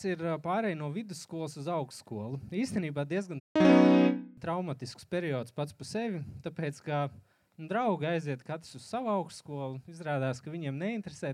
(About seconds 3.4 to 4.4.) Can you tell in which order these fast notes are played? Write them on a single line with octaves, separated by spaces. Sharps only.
D#4 F#3 C#4 B3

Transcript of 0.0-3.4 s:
ir pārējai no vidusskolas uz augstskolu. Īstenībā diezgan